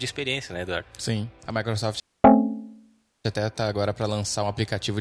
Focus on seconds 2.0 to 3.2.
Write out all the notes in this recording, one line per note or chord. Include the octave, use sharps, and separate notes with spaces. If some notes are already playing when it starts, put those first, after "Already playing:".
A3 C4 C#4